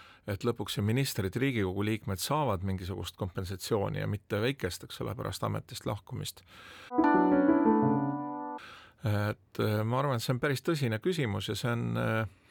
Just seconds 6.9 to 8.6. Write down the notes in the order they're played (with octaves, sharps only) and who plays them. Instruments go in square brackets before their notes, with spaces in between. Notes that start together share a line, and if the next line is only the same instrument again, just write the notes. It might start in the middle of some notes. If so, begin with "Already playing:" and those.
Already playing: [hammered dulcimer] B3
[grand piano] E4
[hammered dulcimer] D4
[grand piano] F#3
C#4
E4
A3
C#3